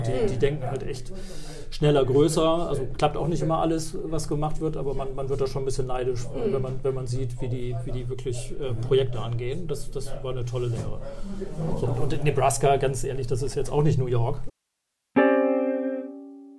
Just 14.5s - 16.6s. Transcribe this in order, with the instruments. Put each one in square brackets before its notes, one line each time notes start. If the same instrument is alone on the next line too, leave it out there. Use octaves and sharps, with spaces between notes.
[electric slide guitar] C4 [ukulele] C#4 G4 D5